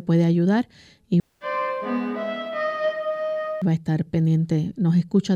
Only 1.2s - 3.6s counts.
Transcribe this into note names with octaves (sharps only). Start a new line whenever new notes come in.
C5 D5
G#3 B3
E5
D#5
D#5